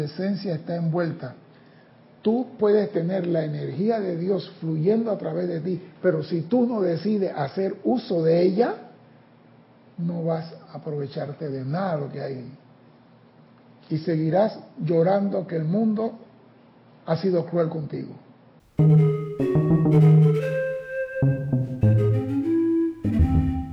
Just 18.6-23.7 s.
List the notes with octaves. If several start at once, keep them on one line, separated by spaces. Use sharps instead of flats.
D#3 G#4
A4
G#4
C#3 F#4
D#3
E3
D#3
A4
G#4
A4
A4
C5
C#3
C3
A2 C5
G#4
C4
C#4
E4
G#2 C4
A3
E2 C4
E2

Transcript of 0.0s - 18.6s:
esencia está envuelta. Tú puedes tener la energía de Dios fluyendo a través de ti, pero si tú no decides hacer uso de ella, no vas a aprovecharte de nada lo que hay. Y seguirás llorando que el mundo ha sido cruel contigo,